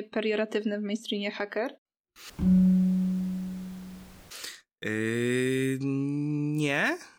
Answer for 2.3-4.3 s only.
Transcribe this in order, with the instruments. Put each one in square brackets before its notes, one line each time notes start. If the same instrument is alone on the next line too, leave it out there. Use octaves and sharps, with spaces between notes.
[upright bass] F#3 D4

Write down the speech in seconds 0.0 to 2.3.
perioratywne w mainstreamie hacker?